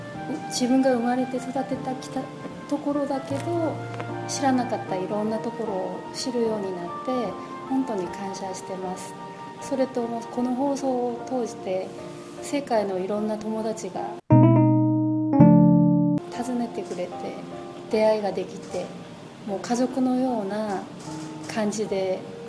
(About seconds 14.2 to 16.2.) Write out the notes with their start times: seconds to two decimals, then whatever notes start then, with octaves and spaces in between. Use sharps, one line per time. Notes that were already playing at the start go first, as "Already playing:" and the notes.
14.30 B2 G#3 C4 D#4
14.43 E4
14.56 D#4
15.33 C#4
15.39 C#3 F3 A3 D4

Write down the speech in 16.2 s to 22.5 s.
訪ねてくれて出会いができてもう家族のような感じで